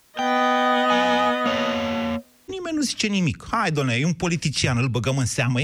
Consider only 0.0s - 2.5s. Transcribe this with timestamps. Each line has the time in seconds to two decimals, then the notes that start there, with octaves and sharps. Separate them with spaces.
0.19 B3 D#5 G5
0.90 F#5 G#5
1.46 A#3 C#5 F#5